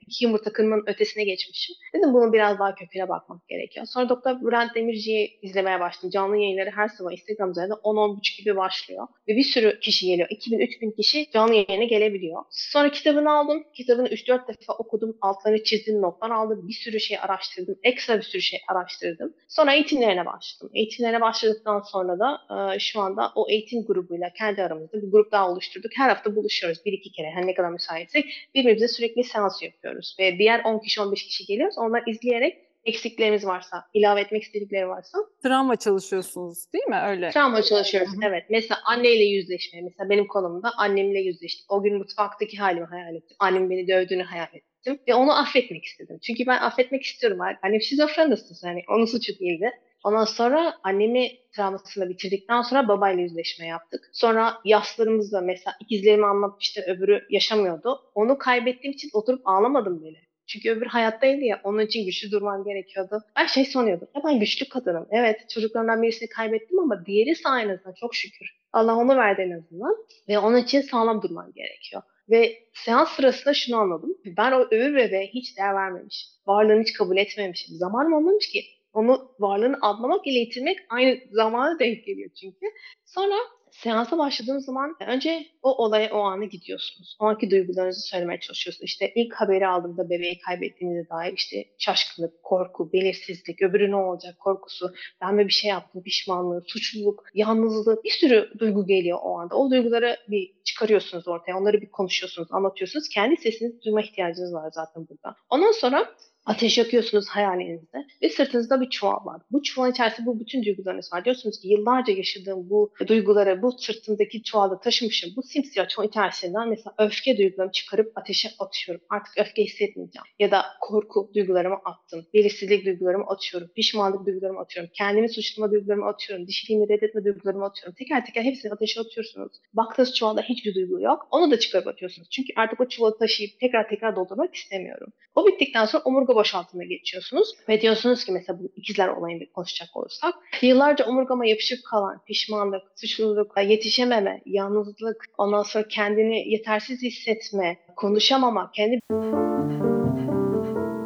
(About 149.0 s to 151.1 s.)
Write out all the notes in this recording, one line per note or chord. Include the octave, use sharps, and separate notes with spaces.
A3
D4 F4 A4
D3
G3 A#3
C3
G3 D4
A3
E4 A#4